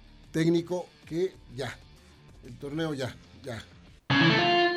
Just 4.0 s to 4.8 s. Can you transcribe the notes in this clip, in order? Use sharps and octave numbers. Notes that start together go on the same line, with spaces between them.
C#3
E3
A3
F4